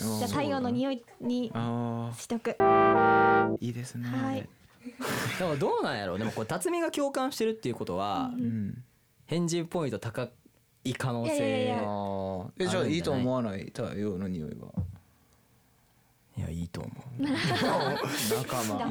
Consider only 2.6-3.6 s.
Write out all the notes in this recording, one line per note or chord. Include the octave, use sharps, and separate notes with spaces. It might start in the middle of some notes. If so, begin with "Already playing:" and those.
Already playing: A2 E3 G3 E4 G4
G4 A#4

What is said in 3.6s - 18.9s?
いいですね。はい。でもどうなんやろ？うでもこれ辰巳が共感してるっていうことは、うん返事ポイント高い可能いやいや。い性やあーえじゃあい？いと思わない太陽の匂いはいやいいと思う。仲間。